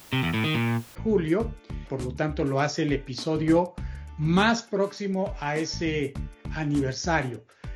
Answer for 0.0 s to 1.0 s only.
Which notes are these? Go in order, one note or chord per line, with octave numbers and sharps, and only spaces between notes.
C3
E2
A2
D#3
A#2